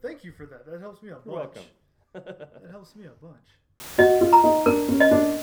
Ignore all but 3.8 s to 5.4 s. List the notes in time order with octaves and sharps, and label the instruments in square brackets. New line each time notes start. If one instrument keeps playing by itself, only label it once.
[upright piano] F#4 [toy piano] D#5
[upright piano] F4
[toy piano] A#5
[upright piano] D#4
[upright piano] D4 [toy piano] A#4
[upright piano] C#4
[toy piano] D#5
[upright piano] D4